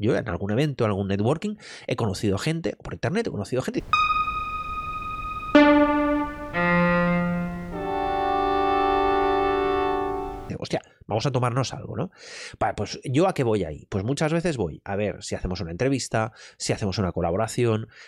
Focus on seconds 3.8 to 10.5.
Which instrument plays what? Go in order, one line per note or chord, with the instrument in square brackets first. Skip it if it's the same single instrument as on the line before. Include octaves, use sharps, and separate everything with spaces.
[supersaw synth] D#6
D4
[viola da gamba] F3
[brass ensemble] D4 F#4 G4 A4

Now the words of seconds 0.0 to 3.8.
Yo en algún evento, en algún networking, he conocido gente, por internet he conocido gente